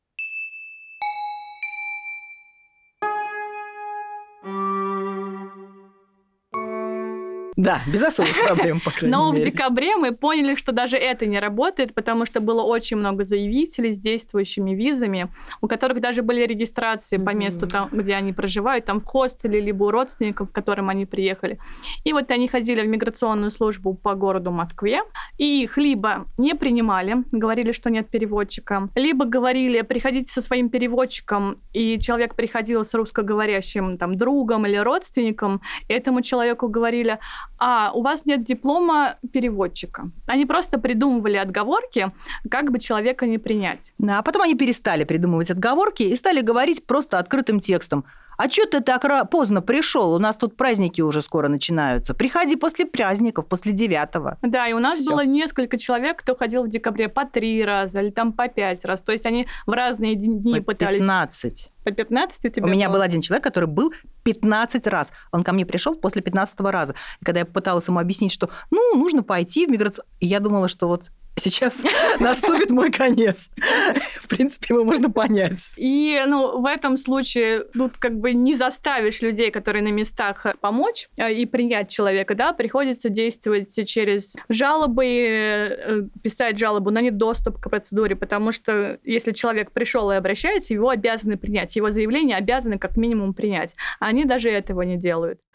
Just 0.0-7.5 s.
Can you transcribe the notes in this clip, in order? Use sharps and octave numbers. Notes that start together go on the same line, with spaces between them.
E7
G#5
D7
G#4
G3 G4
A3 F#4 C#6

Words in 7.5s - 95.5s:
Да, без особых проблем, по крайней Но мере. в декабре мы поняли, что даже это не работает, потому что было очень много заявителей с действующими визами, у которых даже были регистрации по месту, там, где они проживают, там в хостеле, либо у родственников, к которым они приехали. И вот они ходили в миграционную службу по городу Москве, и их либо не принимали, говорили, что нет переводчика, либо говорили, приходите со своим переводчиком, и человек приходил с русскоговорящим там, другом или родственником, этому человеку говорили, а у вас нет диплома переводчика. Они просто придумывали отговорки, как бы человека не принять. А потом они перестали придумывать отговорки и стали говорить просто открытым текстом. А что ты так поздно пришел? У нас тут праздники уже скоро начинаются. Приходи после праздников, после девятого. Да, и у нас Всё. было несколько человек, кто ходил в декабре по три раза или там по пять раз. То есть они в разные дни По пытались... 15. По 15 у тебя У меня было? был один человек, который был 15 раз. Он ко мне пришел после 15 раза. И когда я попыталась ему объяснить, что, ну, нужно пойти в миграцию... Я думала, что вот сейчас наступит мой конец. В принципе, его можно понять. И ну, в этом случае тут как бы не заставишь людей, которые на местах, помочь э, и принять человека, да, приходится действовать через жалобы, э, писать жалобу на недоступ к процедуре, потому что если человек пришел и обращается, его обязаны принять, его заявление обязаны как минимум принять, а они даже этого не делают.